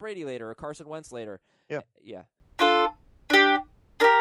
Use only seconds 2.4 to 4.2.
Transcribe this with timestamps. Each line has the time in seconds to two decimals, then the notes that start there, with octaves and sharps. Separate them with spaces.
2.59 D4 F4 A4
3.30 D4 G4
4.00 D4 G4 A#4